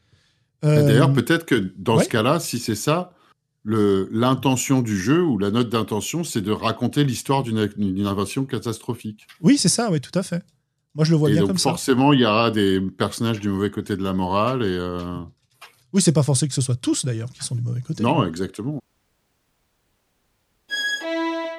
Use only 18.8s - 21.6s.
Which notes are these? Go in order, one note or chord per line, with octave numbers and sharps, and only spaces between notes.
G#6
E4